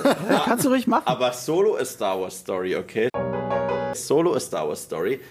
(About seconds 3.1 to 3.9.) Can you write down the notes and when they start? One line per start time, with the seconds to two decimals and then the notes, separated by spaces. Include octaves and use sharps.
3.14 B1 B2 G3 A#4 C#5
3.33 G#4 B4
3.50 A#4 C#5
3.69 G#4 B4